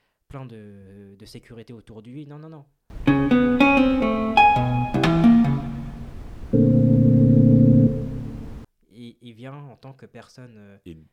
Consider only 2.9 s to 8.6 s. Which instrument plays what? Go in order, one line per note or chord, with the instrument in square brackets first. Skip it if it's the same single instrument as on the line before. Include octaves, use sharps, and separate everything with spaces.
[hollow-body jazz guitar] C#3
B3
C#4
C4
A3
G#5
B2
C2
E3
A#3
C#3
[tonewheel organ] A#2 D3 A3 A#3 C4